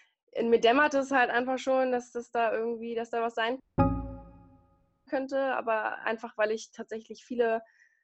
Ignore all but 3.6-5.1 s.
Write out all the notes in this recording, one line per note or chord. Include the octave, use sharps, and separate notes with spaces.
A1 F2 C#4 D#6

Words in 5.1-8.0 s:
könnte, aber einfach, weil ich tatsächlich viele